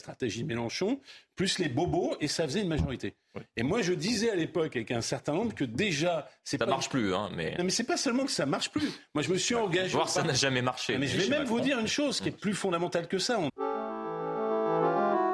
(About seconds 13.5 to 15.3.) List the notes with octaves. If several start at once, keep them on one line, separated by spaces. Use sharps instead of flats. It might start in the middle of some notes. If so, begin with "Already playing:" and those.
C#4 G4 A4
A3
E4
E3
C#4
A3
E4
E3
C#4 F4 G4
G#3
E4 F#4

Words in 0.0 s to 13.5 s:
stratégie Mélenchon, plus les bobos, et ça faisait une majorité. Et moi je disais à l'époque avec un certain nombre que déjà... Ça ne marche plus, hein, mais... Non mais c'est pas seulement que ça marche plus. Moi je me suis engagé... Voir ça n'a jamais marché. Mais je vais même vous dire une chose qui est plus fondamentale que ça, on